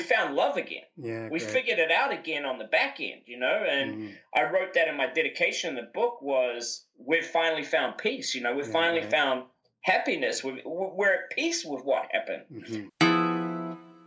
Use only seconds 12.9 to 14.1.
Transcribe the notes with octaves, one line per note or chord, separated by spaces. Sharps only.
F3 B3 E4 G#4